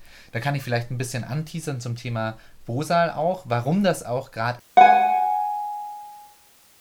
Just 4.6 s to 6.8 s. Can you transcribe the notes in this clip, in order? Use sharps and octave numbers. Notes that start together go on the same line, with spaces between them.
F#5 G#5